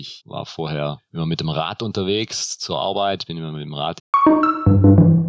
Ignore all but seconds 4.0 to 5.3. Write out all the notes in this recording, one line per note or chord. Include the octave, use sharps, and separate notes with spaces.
C#6
D#4
E6
G2
G2
E3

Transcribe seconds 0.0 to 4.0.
Ich war vorher immer mit dem Rad unterwegs zur Arbeit, bin immer mit dem Rad